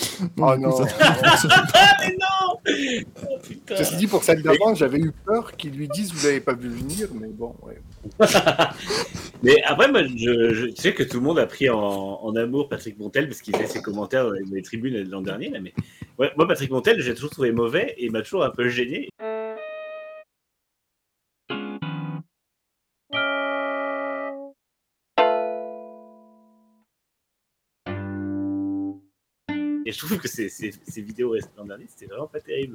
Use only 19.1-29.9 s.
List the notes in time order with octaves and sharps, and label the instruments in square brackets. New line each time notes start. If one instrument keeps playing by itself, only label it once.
[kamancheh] A3
D#5
[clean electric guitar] G#3 B3 C#4 D4 F4 G#4
D#3 F3 B3 C#4 D4 B4
[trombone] C#4 [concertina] G4 D#5 E5 [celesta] F6 D7 G7
[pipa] A3 F4 B4
[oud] G2 D4 F4
D4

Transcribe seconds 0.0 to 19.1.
Oh du coup, non. ça- Mais non Oh, putain. Ceci dit, pour celle d'avant, j'avais eu peur qu'ils lui disent vous l'avez pas vu venir, mais bon, ouais. Mais après, moi, je, je sais que tout le monde a pris en, en amour Patrick Montel parce qu'il fait ses commentaires dans les, tribunes l'an dernier. Là, mais ouais, moi, Patrick Montel, j'ai toujours trouvé mauvais et il m'a toujours un peu gêné.